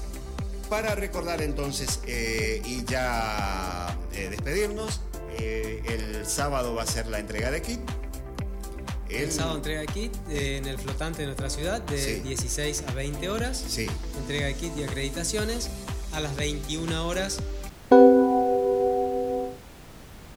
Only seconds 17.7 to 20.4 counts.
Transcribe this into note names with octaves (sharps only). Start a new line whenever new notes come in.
C4 G4 B4 F#5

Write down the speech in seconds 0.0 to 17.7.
para recordar entonces eh, y ya eh, despedirnos, eh, el sábado va a ser la entrega de kit. El, sábado entrega de kit en el flotante de nuestra ciudad de 16 a 20 horas. Sí. Entrega de kit y acreditaciones a las 21 horas